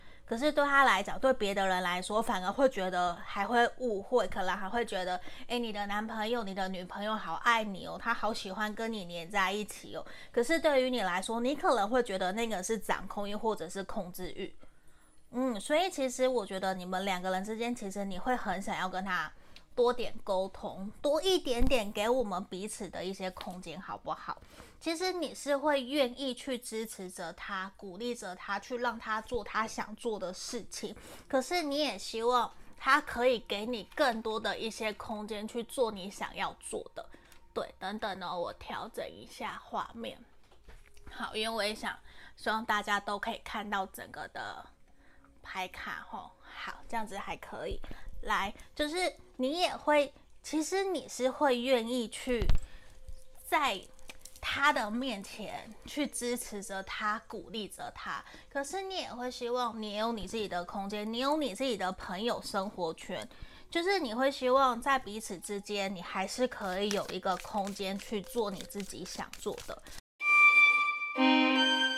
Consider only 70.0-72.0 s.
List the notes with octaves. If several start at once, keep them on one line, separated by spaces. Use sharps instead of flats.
D6
C4 D#4
G6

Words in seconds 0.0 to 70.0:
可是对他来讲，对别的人来说，反而会觉得还会误会，可能还会觉得，诶，你的男朋友、你的女朋友好爱你哦，他好喜欢跟你黏在一起哦。可是对于你来说，你可能会觉得那个是掌控欲或者是控制欲。嗯，所以其实我觉得你们两个人之间，其实你会很想要跟他。多点沟通，多一点点给我们彼此的一些空间，好不好？其实你是会愿意去支持着他，鼓励着他，去让他做他想做的事情。可是你也希望他可以给你更多的一些空间去做你想要做的。对，等等呢，我调整一下画面。好，因为我也想希望大家都可以看到整个的牌卡吼。好，这样子还可以。来，就是你也会，其实你是会愿意去在他的面前去支持着他，鼓励着他。可是你也会希望你有你自己的空间，你有你自己的朋友生活圈，就是你会希望在彼此之间，你还是可以有一个空间去做你自己想做的。